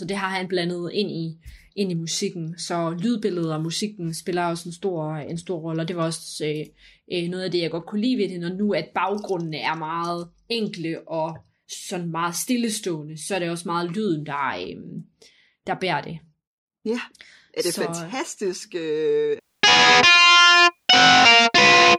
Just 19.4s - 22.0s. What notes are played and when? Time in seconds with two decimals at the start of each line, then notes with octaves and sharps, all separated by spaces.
19.64 B3 G#4
20.03 F4
20.90 C4 F#5
21.25 A#4 F5
21.55 F4 B4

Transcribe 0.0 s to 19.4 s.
det har han blandet ind i, ind i musikken, så lydbilledet og musikken spiller også en stor, en stor rolle, og det var også øh, øh, noget af det, jeg godt kunne lide ved det, når nu at baggrundene er meget enkle og sådan meget stillestående, så er det også meget lyden, der, øh, der bærer det. Ja, er det så, fantastisk, øh,